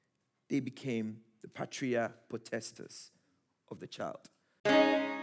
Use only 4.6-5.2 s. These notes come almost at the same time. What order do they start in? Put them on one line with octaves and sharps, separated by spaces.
G#3 C#4 D#4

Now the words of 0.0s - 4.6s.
They became the patria potestas of the child.